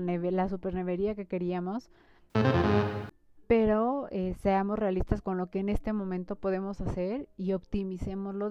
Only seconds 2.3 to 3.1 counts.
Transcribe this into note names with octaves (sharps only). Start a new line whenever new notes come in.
A2
C3
F2
G#2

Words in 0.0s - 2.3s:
neve, la supernevería que queríamos,